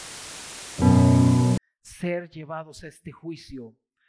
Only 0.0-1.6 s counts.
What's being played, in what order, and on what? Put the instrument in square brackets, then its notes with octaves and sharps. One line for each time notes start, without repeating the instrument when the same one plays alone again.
[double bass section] F#2 [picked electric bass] B2